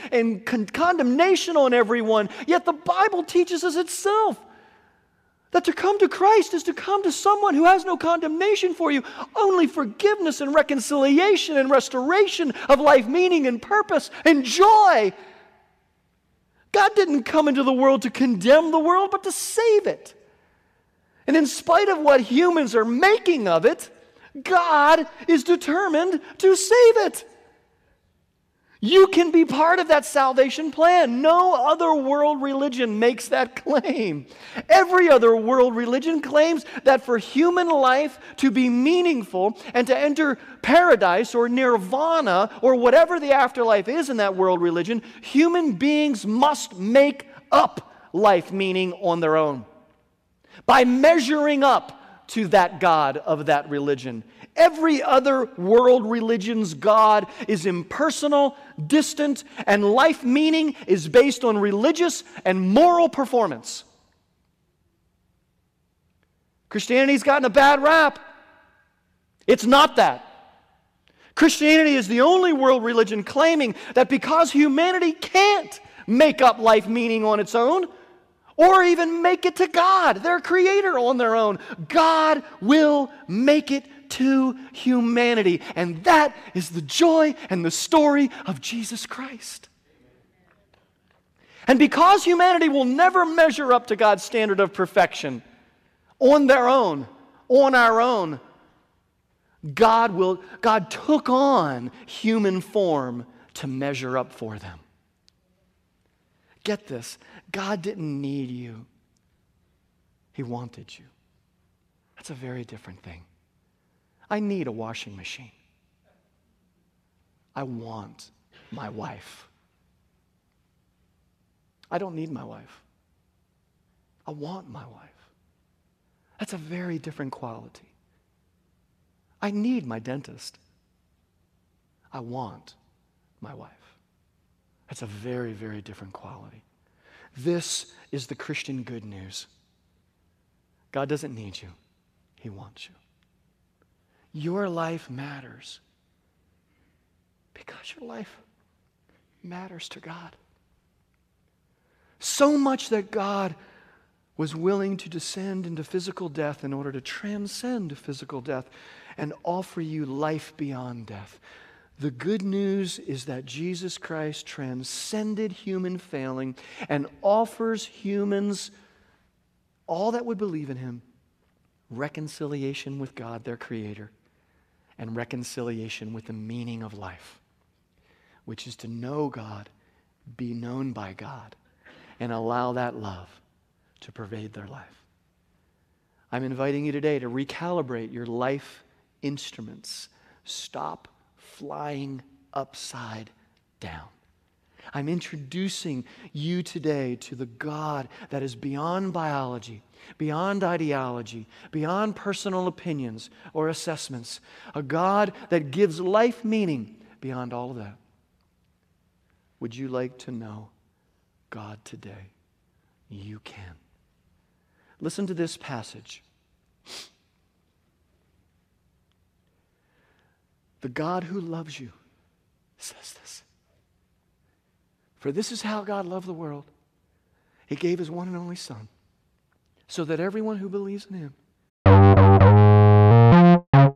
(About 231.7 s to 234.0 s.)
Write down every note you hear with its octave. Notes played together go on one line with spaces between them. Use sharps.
G2
G2
G2
G#2
A#2
F3
C#3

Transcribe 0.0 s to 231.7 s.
and con- condemnation on everyone. Yet the Bible teaches us itself that to come to Christ is to come to someone who has no condemnation for you, only forgiveness and reconciliation and restoration of life, meaning and purpose and joy. God didn't come into the world to condemn the world, but to save it. And in spite of what humans are making of it, God is determined to save it. You can be part of that salvation plan. No other world religion makes that claim. Every other world religion claims that for human life to be meaningful and to enter paradise or nirvana or whatever the afterlife is in that world religion, human beings must make up life meaning on their own by measuring up to that God of that religion. Every other world religion's God is impersonal, distant, and life meaning is based on religious and moral performance. Christianity's gotten a bad rap. It's not that. Christianity is the only world religion claiming that because humanity can't make up life meaning on its own, or even make it to God, their creator, on their own. God will make it to humanity. And that is the joy and the story of Jesus Christ. And because humanity will never measure up to God's standard of perfection on their own, on our own, God will God took on human form to measure up for them. Get this God didn't need you, He wanted you. That's a very different thing. I need a washing machine. I want my wife. I don't need my wife. I want my wife. That's a very different quality. I need my dentist. I want my wife. That's a very, very different quality. This is the Christian good news. God doesn't need you, He wants you. Your life matters because your life matters to God. So much that God was willing to descend into physical death in order to transcend physical death and offer you life beyond death. The good news is that Jesus Christ transcended human failing and offers humans, all that would believe in him, reconciliation with God, their Creator, and reconciliation with the meaning of life, which is to know God, be known by God, and allow that love to pervade their life. I'm inviting you today to recalibrate your life instruments. Stop flying upside down. I'm introducing you today to the God that is beyond biology, beyond ideology, beyond personal opinions or assessments, a God that gives life meaning beyond all of that. Would you like to know God today? You can. Listen to this passage. The God who loves you says this. For this is how God loved the world. He gave his one and only Son, so that everyone who believes in him